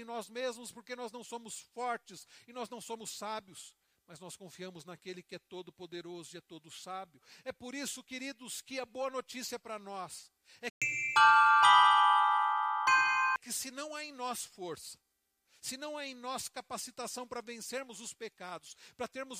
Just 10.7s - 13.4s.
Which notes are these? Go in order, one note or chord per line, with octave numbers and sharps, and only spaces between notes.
C7 D7 E7
A5 D6 F6 G6 F#7
G#5 B5 D6 D#6 B6 G7
C6 G6 C7 D#7